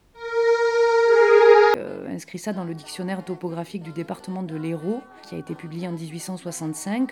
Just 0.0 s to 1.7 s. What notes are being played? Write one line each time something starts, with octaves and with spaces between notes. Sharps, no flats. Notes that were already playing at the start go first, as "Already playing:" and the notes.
A#4
G#4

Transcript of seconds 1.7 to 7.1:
euh, inscrit ça dans le dictionnaire topographique du département de l'Hérault, qui a été publié en 1865,